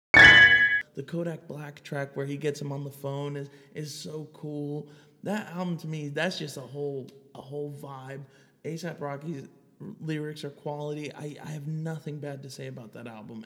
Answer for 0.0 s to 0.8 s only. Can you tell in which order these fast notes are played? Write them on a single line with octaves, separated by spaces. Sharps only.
C#7 A6 G#6 B6 F#7